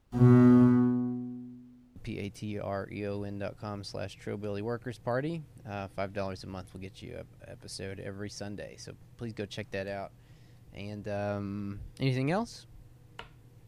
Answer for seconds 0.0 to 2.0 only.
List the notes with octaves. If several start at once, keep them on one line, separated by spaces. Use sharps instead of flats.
B2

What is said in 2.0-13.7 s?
P-A-T-R-E-O-N dot com slash Trillbilly Workers Party. Uh, $5 a month will get you an episode every Sunday. So please go check that out. And um, anything else?